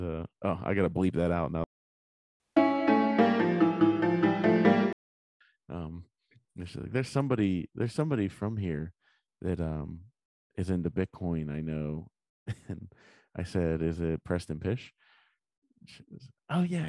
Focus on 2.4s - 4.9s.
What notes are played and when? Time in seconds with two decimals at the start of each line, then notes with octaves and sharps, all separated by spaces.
2.56 C#4 E4
2.87 A3 C#4
3.18 G3 A#3
3.40 F3
3.61 E3
3.81 E3
4.02 F3
4.23 E3 G3
4.44 F3 A3
4.65 G3 A#3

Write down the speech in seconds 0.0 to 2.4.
uh oh i gotta bleep that out now.